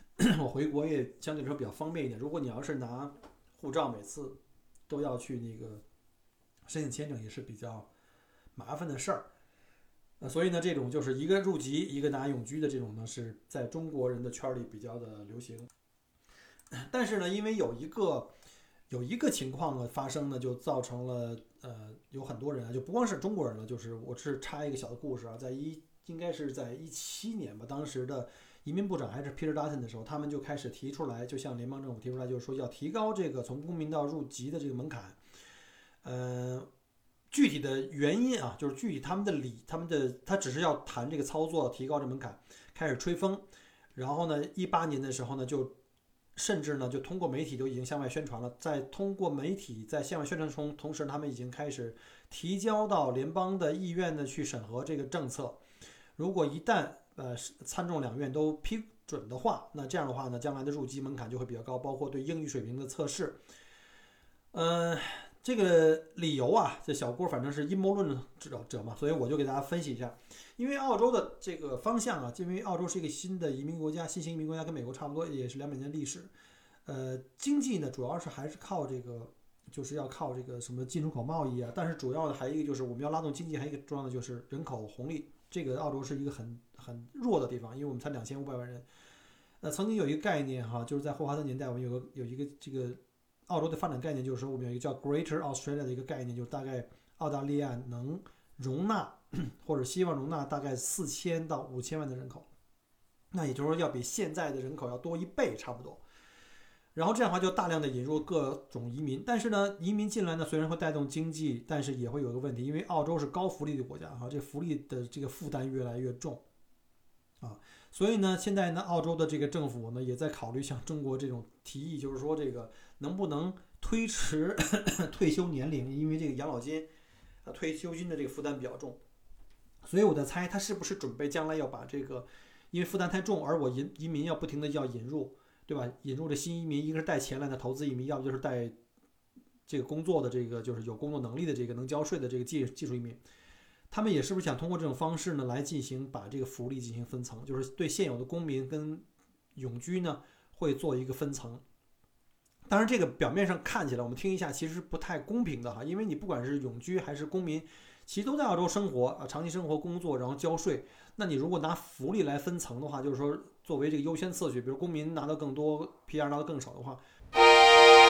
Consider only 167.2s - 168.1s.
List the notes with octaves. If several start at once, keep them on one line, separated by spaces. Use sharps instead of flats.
F4 A#4 D#5 G5